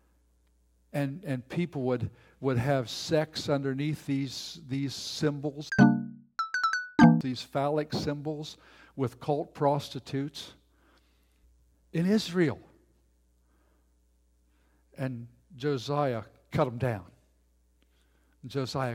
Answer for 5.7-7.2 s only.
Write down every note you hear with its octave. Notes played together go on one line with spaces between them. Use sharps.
G6
C#3 G3 A#3 D4 F#6
E6
F#6
E6
F#6
E3 A#3 D4 G6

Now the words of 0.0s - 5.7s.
And, and people would, would have sex underneath these, these symbols,